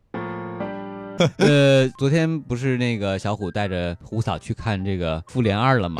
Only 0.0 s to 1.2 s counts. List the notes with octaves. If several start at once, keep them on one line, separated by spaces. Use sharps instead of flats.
A2 F3 A#3
G3 D4 G4